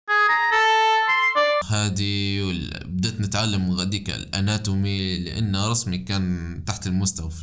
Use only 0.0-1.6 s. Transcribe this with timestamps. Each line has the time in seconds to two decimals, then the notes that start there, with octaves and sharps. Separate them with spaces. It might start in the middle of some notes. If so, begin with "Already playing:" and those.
0.09 G#4
0.29 A#5
0.52 A4
1.08 C6
1.36 D5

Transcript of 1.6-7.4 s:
هادي وبدأت نتعلم غاديك الأناتومي لأن رسمي كان تحت المستوى في